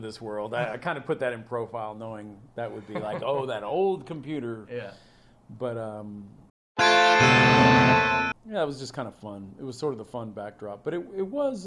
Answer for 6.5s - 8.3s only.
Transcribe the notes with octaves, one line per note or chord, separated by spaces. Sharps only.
A3 F4 C5 A5 F#6 G#6 D7
C#2 B2 G4 E6 D#7
F2 A#3 C#5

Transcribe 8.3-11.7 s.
yeah, it was just kind of fun. It was sort of the fun backdrop, but it, it was.